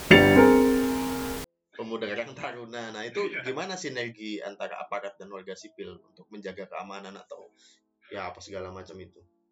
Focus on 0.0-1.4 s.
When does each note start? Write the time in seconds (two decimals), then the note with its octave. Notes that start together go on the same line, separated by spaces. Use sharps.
0.10 G1 G3 A6 C#7 F7
0.35 C4 G#4 A#4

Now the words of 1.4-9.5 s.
Pemuda Karang Taruna. Nah itu Iya. gimana sinergi antara aparat dan warga sipil untuk menjaga keamanan atau ya apa segala macam itu.